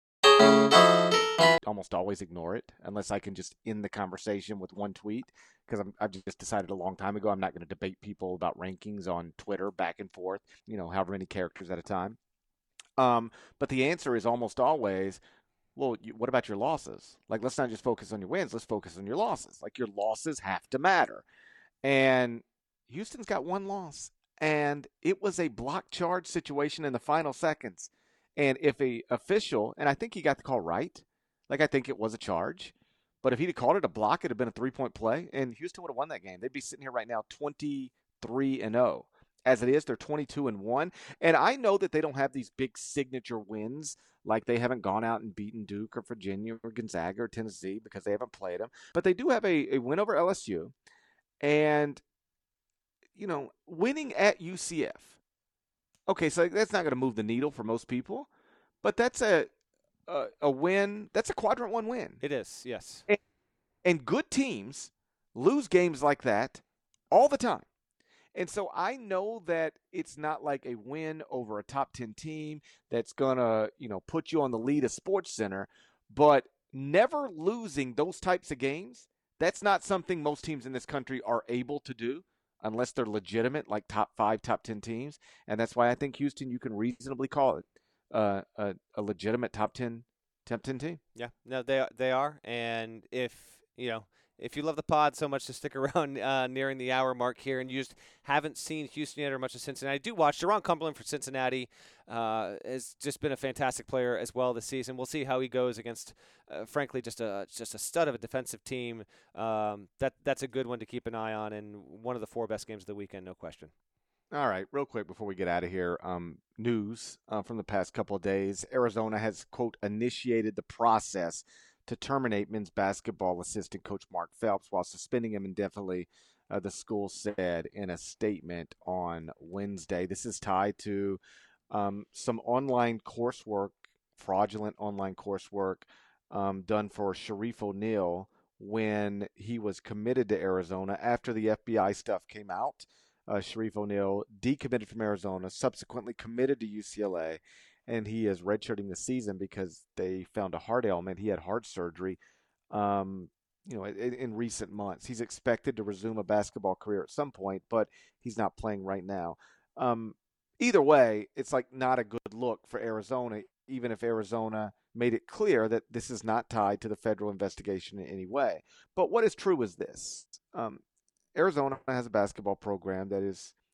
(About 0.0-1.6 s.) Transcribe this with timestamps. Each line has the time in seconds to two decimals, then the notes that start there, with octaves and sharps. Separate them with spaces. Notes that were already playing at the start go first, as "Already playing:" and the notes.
0.24 G#4 C#5 G5 A5 A#5
0.40 A2 C#3 C#4
0.71 F3 D#4 E4 F#4 A4
1.12 A4 A#4
1.39 E3 F4 B5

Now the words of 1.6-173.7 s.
almost always ignore it unless I can just end the conversation with one tweet because I've just decided a long time ago I'm not going to debate people about rankings on Twitter back and forth, you know, however many characters at a time. Um, but the answer is almost always, well, you, what about your losses? Like, let's not just focus on your wins, let's focus on your losses. Like, your losses have to matter. And Houston's got one loss, and it was a block charge situation in the final seconds. And if a official, and I think he got the call right, like I think it was a charge, but if he'd have called it a block, it'd have been a three point play, and Houston would have won that game. They'd be sitting here right now, twenty three and zero. Oh. As it is, they're 22 and 1. And I know that they don't have these big signature wins, like they haven't gone out and beaten Duke or Virginia or Gonzaga or Tennessee because they haven't played them. But they do have a, a win over LSU. And, you know, winning at UCF Okay, so that's not going to move the needle for most people, but that's a, a, a win. That's a quadrant one win. It is, yes. And, and good teams lose games like that all the time. And so I know that it's not like a win over a top 10 team that's going to, you know, put you on the lead of Sports Center, but never losing those types of games, that's not something most teams in this country are able to do unless they're legitimate, like top five, top 10 teams. And that's why I think Houston, you can reasonably call it uh, a, a legitimate top 10, top 10 team. Yeah, no, they, are, they are. And if, you know, if you love the pod so much to stick around uh, nearing the hour mark here and you just haven't seen Houston yet or much of Cincinnati, do watch. Jarron Cumberland for Cincinnati uh, has just been a fantastic player as well this season. We'll see how he goes against, uh, frankly, just a just a stud of a defensive team. Um, that That's a good one to keep an eye on and one of the four best games of the weekend, no question. All right, real quick before we get out of here, um, news uh, from the past couple of days: Arizona has quote initiated the process to terminate men's basketball assistant coach Mark Phelps while suspending him indefinitely. Uh, the school said in a statement on Wednesday. This is tied to um, some online coursework, fraudulent online coursework um, done for Shareef O'Neal when he was committed to Arizona after the FBI stuff came out uh, Shareef O'Neal decommitted from Arizona, subsequently committed to UCLA, and he is redshirting the season because they found a heart ailment. He had heart surgery. Um, you know, in, in, recent months, he's expected to resume a basketball career at some point, but he's not playing right now. Um, either way, it's like not a good look for Arizona, even if Arizona made it clear that this is not tied to the federal investigation in any way. But what is true is this: um, Arizona has a basketball program that is